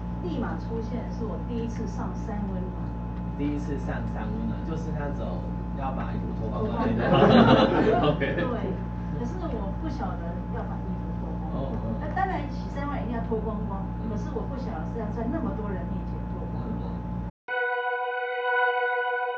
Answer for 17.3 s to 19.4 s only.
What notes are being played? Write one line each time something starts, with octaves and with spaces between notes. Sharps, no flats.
B4 F#5